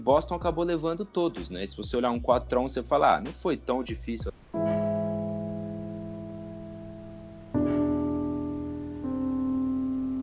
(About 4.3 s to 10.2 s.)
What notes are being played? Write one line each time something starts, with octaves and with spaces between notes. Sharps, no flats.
G#2 E3 E4
E2 B2 D4
C4